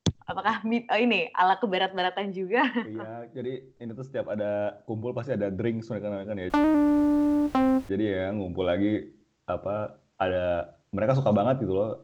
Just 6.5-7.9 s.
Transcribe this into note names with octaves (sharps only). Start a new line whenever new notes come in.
D4
D#4
D4
C4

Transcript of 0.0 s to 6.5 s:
apakah oh ini ala kebarat-baratan juga? Iya, jadi ini tuh setiap ada kumpul pasti ada drinks mereka kan ya.